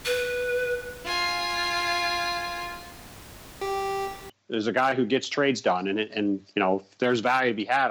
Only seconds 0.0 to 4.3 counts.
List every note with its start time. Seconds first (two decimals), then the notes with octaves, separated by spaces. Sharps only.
0.06 B4
1.05 F4 G#5
3.61 G4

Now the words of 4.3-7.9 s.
there's a guy who gets trades done, and and you know if there's value to be had.